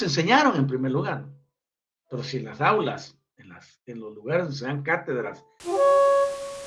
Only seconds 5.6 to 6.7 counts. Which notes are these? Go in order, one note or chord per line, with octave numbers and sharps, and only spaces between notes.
F4
G4
C#5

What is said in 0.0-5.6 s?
enseñaron en primer lugar. Pero si en las aulas, en, las, en los lugares donde se dan cátedras